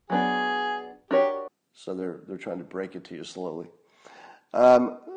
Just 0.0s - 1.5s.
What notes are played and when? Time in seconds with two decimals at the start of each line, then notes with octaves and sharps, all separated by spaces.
0.10 F#3 B3 D4 G#4
1.11 D4 F#4 G4 A#4 C#5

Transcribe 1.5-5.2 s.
So they're, they're trying to break it to you slowly. Um,